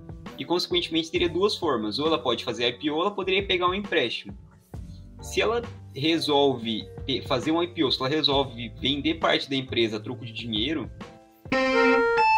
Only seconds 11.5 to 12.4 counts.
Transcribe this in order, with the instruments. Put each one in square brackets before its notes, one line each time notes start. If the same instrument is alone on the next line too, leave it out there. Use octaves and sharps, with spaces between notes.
[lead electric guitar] C4
[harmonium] A#4
[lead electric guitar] A5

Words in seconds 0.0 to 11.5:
E, consequentemente, teria duas formas. Ou ela pode fazer IPO, ou ela poderia pegar um empréstimo. Se ela resolve fazer um IPO, se ela resolve vender parte da empresa a troco de dinheiro,